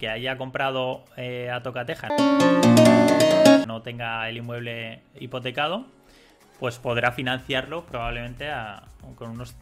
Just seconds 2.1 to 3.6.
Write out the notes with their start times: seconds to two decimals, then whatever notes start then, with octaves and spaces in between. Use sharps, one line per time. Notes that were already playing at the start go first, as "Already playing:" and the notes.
Already playing: D4
2.18 C#4
2.40 F3
2.63 A#2
2.77 D#4
2.85 F#2 D4
3.08 D#3
3.20 D#4
3.31 F#2
3.45 C#4